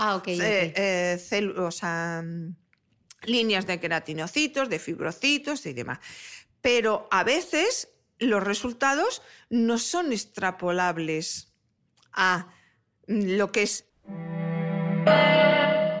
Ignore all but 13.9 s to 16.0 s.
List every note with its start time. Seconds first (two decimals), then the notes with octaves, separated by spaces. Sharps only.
14.08 E3 G3
15.07 C2 D4 D#5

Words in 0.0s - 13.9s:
Ah, ok, eh, eh, celu- o sea, líneas de queratinocitos, de fibrocitos y demás. Pero a veces los resultados no son extrapolables a lo que es